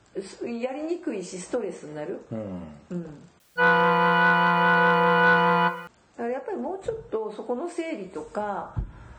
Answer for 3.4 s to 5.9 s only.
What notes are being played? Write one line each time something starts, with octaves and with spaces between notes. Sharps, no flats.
F3 B4 F#6